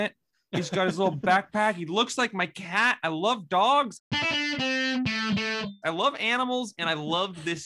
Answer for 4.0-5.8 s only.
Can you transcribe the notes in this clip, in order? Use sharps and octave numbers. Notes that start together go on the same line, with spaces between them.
D4
E4
D4
C4
A3
A3